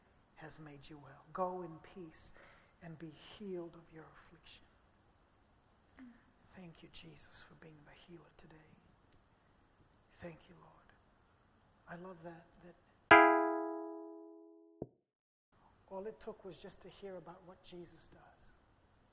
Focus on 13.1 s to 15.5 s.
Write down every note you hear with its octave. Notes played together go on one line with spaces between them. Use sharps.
E4 G#4 F5 G5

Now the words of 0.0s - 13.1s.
has made you well. Go in peace and be healed of your affliction. Thank you, Jesus, for being the healer today. Thank you, Lord. I love that, that